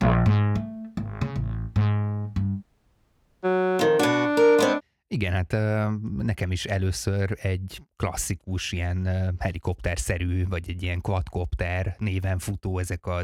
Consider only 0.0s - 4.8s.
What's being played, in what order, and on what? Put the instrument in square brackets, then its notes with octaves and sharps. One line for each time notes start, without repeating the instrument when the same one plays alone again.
[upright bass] A#1
G#2
A3
G#1
C#3
A1
G#2
G2
[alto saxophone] F#3
[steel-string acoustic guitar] F2 D#3
[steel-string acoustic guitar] B2 F#4 [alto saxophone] D4
[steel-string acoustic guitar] A#4
G#3 B3 C4